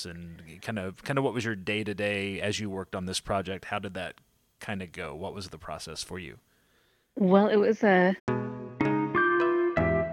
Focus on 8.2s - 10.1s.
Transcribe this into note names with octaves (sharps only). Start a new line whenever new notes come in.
B2 G#3
C#3 G#3 D#4
F4 D6 G6
B4 E5
E2 G#2 G4 E5